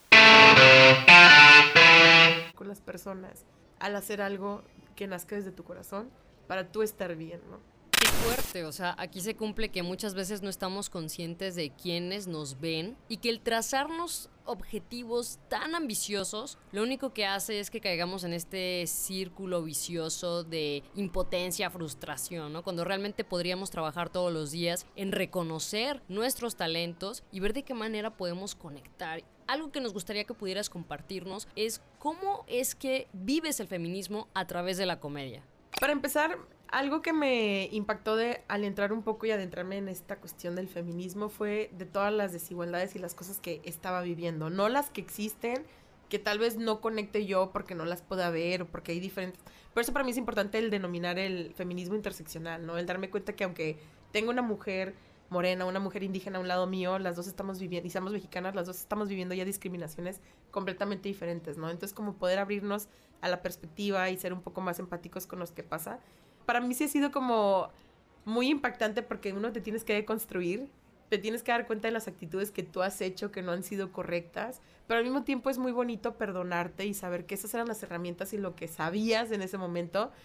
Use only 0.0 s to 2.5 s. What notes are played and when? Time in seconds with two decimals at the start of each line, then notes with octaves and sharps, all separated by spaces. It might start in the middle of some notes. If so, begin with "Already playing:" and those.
0.13 C#2 A3
0.56 C3
1.08 F3
1.27 A4 F#5
1.76 E3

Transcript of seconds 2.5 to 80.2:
con las personas al hacer algo que nazca desde tu corazón para tú estar bien, ¿no? Fuerte, o sea, aquí se cumple que muchas veces no estamos conscientes de quiénes nos ven y que el trazarnos objetivos tan ambiciosos, lo único que hace es que caigamos en este círculo vicioso de impotencia, frustración, ¿no? Cuando realmente podríamos trabajar todos los días en reconocer nuestros talentos y ver de qué manera podemos conectar. Algo que nos gustaría que pudieras compartirnos es cómo es que vives el feminismo a través de la comedia. Para empezar, Algo que me impactó de al entrar un poco y adentrarme en esta cuestión del feminismo fue de todas las desigualdades y las cosas que estaba viviendo, no las que existen, que tal vez no conecte yo porque no las pueda ver o porque hay diferentes. Por eso para mí es importante el denominar el feminismo interseccional, ¿no? El darme cuenta que aunque tengo una mujer morena, una mujer indígena a un lado mío, las dos estamos viviendo, y somos mexicanas, las dos estamos viviendo ya discriminaciones completamente diferentes, ¿no? Entonces como poder abrirnos a la perspectiva y ser un poco más empáticos con los que pasa. Para mí sí ha sido como muy impactante porque uno te tienes que deconstruir, te tienes que dar cuenta de las actitudes que tú has hecho que no han sido correctas, pero al mismo tiempo es muy bonito perdonarte y saber que esas eran las herramientas y lo que sabías en ese momento